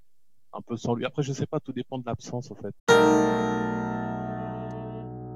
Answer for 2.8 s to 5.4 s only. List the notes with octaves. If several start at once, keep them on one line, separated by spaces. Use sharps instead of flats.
B1 G3 A3 G4 A#4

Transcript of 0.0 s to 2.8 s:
un peu sans lui. Après, je sais pas, tout dépend de l'absence, en fait.